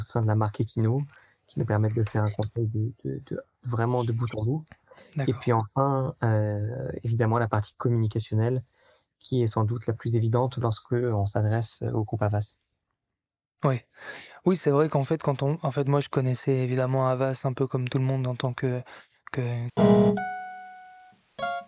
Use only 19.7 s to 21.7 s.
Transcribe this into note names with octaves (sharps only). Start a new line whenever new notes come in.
C2 A#2 E3 G3 G#3
F#5
C#5 F5